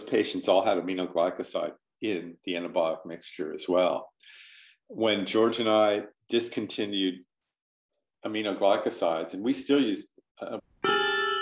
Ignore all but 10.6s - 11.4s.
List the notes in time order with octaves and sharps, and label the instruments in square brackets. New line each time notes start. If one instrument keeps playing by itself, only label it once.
[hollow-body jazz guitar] G4 G#4 [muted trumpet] A5 [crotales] E6 F6 F#7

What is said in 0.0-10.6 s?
patients all had aminoglycoside in the antibiotic mixture as well. When George and I discontinued aminoglycosides, and we still use, uh,